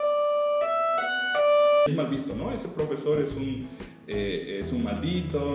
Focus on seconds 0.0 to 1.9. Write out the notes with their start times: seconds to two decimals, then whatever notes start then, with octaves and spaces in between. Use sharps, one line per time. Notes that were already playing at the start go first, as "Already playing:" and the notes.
Already playing: D5
0.61 E5
0.98 F#5
1.35 D5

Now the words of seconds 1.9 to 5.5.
es mal visto, ¿no? Ese profesor es un, eh, es un maldito,